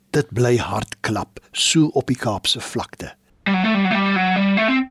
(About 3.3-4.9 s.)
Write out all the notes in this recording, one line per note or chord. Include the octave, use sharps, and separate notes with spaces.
G3
F#3
A3
G3
F#3
A3
G3
F#3
G3
A3
C4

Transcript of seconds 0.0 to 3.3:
dit bly hard klap so op die Kaapse vlakte.